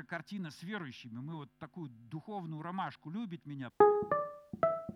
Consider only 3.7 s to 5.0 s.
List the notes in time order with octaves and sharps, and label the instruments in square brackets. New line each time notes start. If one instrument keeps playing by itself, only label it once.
[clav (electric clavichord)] G#4
D5
E5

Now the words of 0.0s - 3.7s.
картина с верующими. Мы вот такую духовную ромашку, любит меня